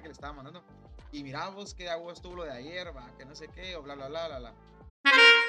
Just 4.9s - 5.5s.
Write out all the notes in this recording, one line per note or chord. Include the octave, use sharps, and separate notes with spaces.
C#4
C5
A#4